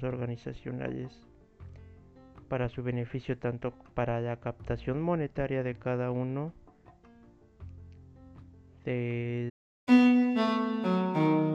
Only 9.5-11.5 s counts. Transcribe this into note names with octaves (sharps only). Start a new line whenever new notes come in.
B3
A3
F#3
D#3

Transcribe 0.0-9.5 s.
organizacionales para su beneficio tanto para la captación monetaria de cada uno de